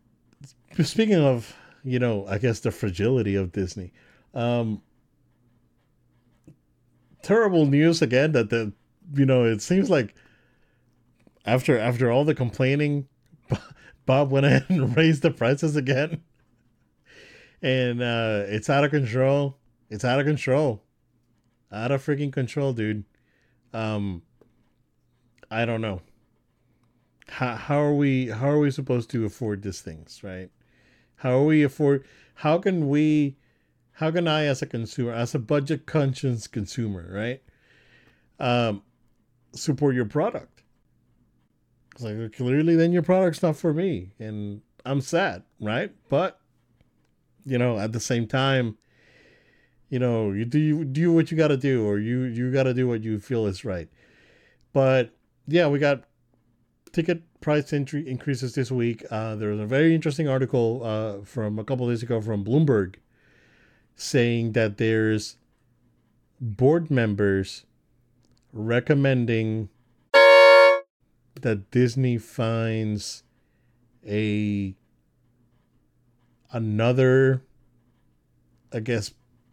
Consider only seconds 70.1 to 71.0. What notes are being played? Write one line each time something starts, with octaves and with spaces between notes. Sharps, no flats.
F4 A#4 C#5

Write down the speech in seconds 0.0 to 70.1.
speaking of, you know, I guess the fragility of Disney. Um terrible news again that the you know, it seems like after after all the complaining Bob went ahead and raised the prices again. And uh it's out of control. It's out of control. Out of freaking control, dude. Um I don't know. How, how are we how are we supposed to afford these things right? How are we afford how can we how can i as a consumer as a budget conscious consumer right? Um support your product. It's like clearly then your product's not for me and i'm sad right? But you know at the same time you know you do you do what you got to do or you you got to do what you feel is right but yeah we got ticket price entry increases this week. Uh, there was a very interesting article uh, from a couple days ago from Bloomberg saying that there's board members recommending